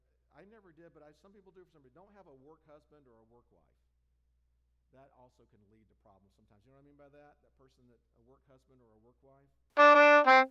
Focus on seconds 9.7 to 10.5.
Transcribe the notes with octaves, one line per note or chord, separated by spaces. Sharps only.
D4
D4
C4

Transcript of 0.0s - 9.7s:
I never did, but I, some people do for somebody. Don't have a work husband or a work wife that also can lead to problems sometimes. You know what I mean by that? That person that a work husband or a work wife,